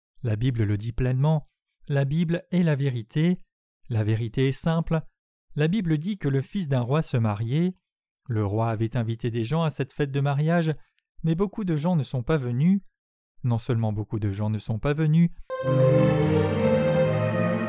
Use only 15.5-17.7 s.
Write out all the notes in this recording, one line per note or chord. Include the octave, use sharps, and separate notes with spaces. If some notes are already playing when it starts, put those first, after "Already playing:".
Already playing: C5
F2 C3 D#3
D#2 D#3 G3 A4
G2 D#3 G3 A#4
D#2 D3 A3 C5
F2 D#3 G3
A2 A3 D#5
A#2 F3 A3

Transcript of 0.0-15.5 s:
La Bible le dit pleinement, la Bible est la vérité, la vérité est simple, la Bible dit que le fils d'un roi se mariait, le roi avait invité des gens à cette fête de mariage, mais beaucoup de gens ne sont pas venus, non seulement beaucoup de gens ne sont pas venus,